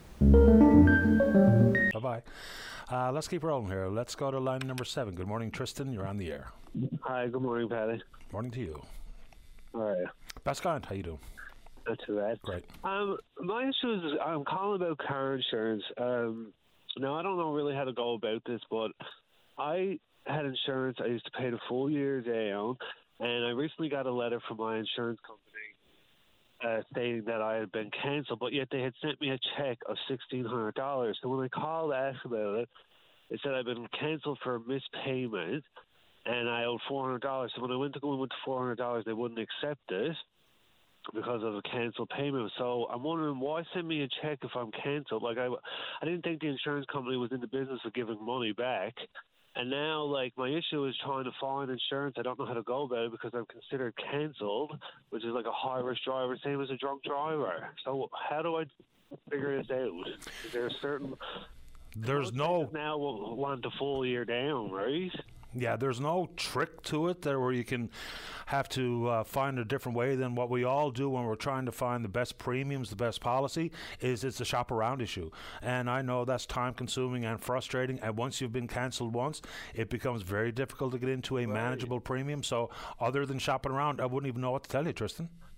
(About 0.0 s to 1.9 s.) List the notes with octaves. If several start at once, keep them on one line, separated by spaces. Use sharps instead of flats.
C#2
A#4
A3
D4
F2
G6
A3
C#5
G3
A#2
A#3
A#6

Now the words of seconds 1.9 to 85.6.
Bye bye. Uh, let's keep rolling here. Let's go to line number seven. Good morning, Tristan. You're on the air. Hi. Good morning, Paddy. Morning to you. All right. Pascal, how you doing? Not too bad. Great. Um, my issue is I'm calling about car insurance. Um, now I don't know really how to go about this, but I had insurance. I used to pay the full year down, and I recently got a letter from my insurance company uh, stating that I had been canceled, but yet they had sent me a check of sixteen hundred dollars. So when I called to ask about it, it said I'd been canceled for a missed payment, and I owed four hundred dollars. So when I went to go in with four hundred dollars, they wouldn't accept it because of a cancelled payment. So I'm wondering why send me a check if I'm cancelled? Like I, I didn't think the insurance company was in the business of giving money back. And now, like, my issue is trying to find insurance. I don't know how to go about it because I'm considered cancelled, which is like a high risk driver, same as a drunk driver. So, how do I figure this out? Is there a certain. There's no. Now we'll want the full year down, right? Yeah, there's no trick to it there where you can have to uh, find a different way than what we all do when we're trying to find the best premiums, the best policy. Is it's a shop around issue, and I know that's time consuming and frustrating. And once you've been cancelled once, it becomes very difficult to get into a right. manageable premium. So, other than shopping around, I wouldn't even know what to tell you, Tristan.